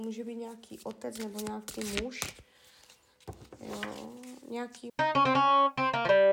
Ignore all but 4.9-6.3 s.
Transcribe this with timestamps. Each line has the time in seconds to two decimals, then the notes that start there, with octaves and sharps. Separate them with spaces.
4.99 D#4
5.15 C#4
5.25 C4
5.35 C#4
5.78 C4
5.93 A#3
6.05 F3
6.09 G3